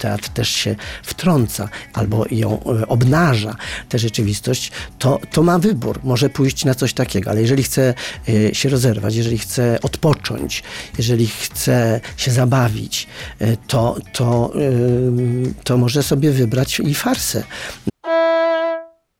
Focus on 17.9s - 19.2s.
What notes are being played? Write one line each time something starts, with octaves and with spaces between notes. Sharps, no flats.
E4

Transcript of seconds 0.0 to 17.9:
teatr też się wtrąca albo ją obnaża, tę rzeczywistość, to, to ma wybór. Może pójść na coś takiego, ale jeżeli chce się rozerwać, jeżeli chce odpocząć, jeżeli chce się zabawić, to, to, to może sobie wybrać i farsę,